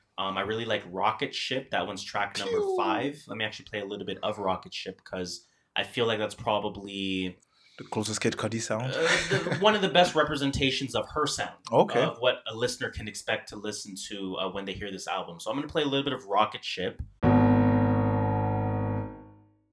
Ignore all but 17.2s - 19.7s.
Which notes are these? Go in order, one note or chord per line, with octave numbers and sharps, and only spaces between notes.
G#1 B2